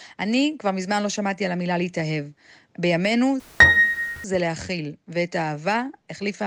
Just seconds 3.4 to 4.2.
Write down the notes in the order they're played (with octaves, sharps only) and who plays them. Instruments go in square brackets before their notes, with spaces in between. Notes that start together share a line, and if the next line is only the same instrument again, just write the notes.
[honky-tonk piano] A#6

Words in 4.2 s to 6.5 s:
זה להכיל, ואת האהבה החליפה